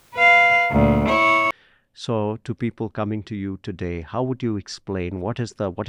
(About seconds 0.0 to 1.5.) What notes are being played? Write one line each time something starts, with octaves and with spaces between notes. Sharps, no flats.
B4 F5
D2 A#2
E4 C#5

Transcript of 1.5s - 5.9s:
So, to people coming to you today, how would you explain what is the what